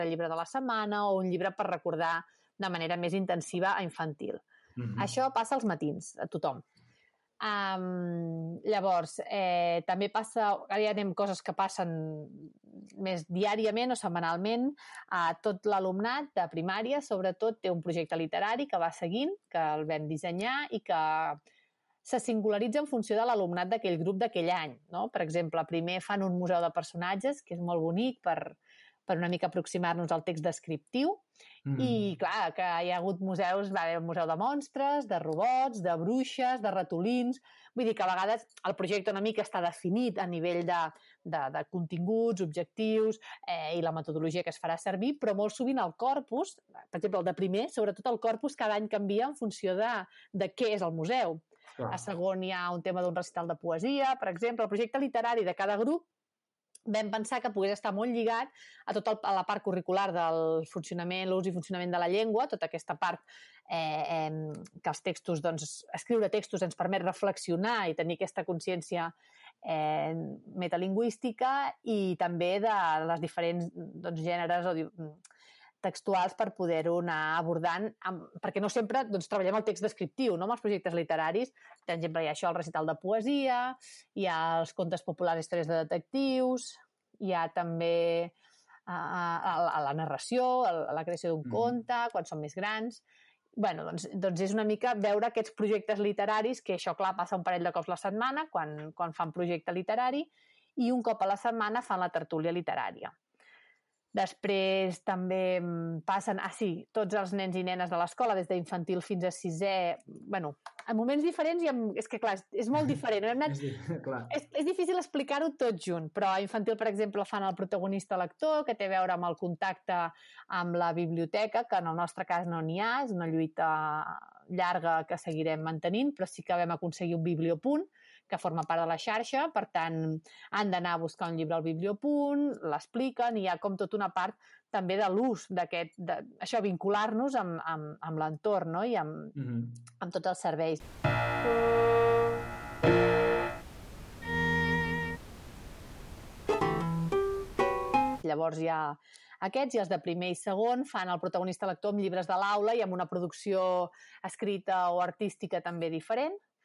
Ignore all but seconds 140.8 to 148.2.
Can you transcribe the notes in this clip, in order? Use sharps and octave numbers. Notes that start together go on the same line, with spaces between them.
A#1
A#3
A#1 F3 A#4
E2 A#4
G#4 A4 B4 E5 A5
D2 E3 A3 G4 C6
E3
G4
F#4 G4 B4 C#5
C4 C5 G#5